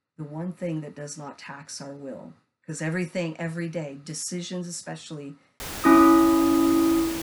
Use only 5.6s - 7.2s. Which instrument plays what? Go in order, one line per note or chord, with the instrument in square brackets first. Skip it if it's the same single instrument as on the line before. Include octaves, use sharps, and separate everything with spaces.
[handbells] C#4 E4 D#6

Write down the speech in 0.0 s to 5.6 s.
the one thing that does not tax our will, because everything every day, decisions especially,